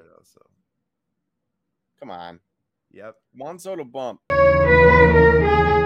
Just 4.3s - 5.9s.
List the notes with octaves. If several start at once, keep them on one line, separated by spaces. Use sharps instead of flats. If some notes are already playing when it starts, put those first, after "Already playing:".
Already playing: D#2 C#3 E3 C#5
B4
A#4
G#4